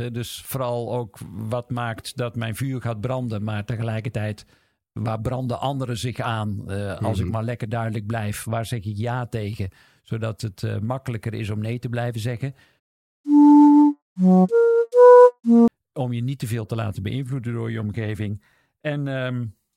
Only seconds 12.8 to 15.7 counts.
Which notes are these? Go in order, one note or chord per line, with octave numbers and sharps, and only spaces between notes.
D4
F#3
A#4
B4
A#3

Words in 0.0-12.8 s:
Dus vooral ook wat maakt dat mijn vuur gaat branden. Maar tegelijkertijd, waar branden anderen zich aan? Uh, als ik maar lekker duidelijk blijf, waar zeg ik ja tegen? Zodat het uh, makkelijker is om nee te blijven zeggen.